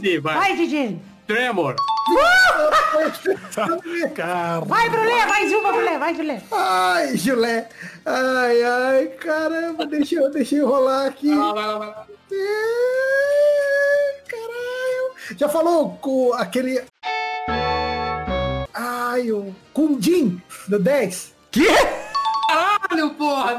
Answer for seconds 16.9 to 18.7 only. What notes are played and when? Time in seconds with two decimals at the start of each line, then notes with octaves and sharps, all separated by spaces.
17.04 A4 F#5
17.48 D#2 A4 B4 C#5 A5
18.27 C2 C#5